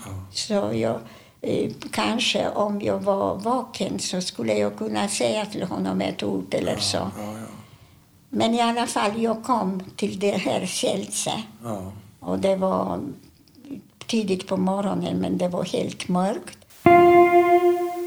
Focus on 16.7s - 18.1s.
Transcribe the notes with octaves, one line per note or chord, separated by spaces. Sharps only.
F4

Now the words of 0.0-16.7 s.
Ja. Så jag, eh, kanske om jag var vaken så skulle jag kunna säga till honom ett ord eller så. Ja, ja, Men i alla fall, jag kom till det här ja. Och det var tidigt på morgonen, men det var helt mörkt.